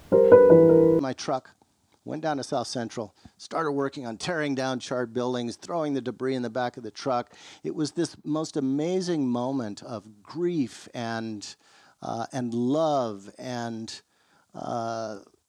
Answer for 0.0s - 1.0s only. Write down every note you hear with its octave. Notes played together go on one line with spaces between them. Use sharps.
G3 A#4 C5
B4
E3 B4
A#4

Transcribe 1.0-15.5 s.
my truck, went down to South Central, started working on tearing down charred buildings, throwing the debris in the back of the truck. It was this most amazing moment of grief and, uh, and love and uh,